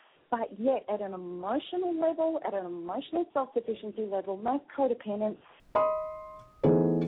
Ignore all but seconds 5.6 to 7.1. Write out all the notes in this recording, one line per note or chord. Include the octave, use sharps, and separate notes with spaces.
D#5 B5 C6 D#6
E3 A3 B3 D#4 G#4 C5